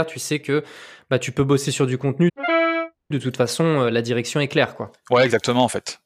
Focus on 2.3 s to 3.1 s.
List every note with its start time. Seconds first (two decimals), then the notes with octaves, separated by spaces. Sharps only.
2.37 C#4
2.43 F5
2.48 E4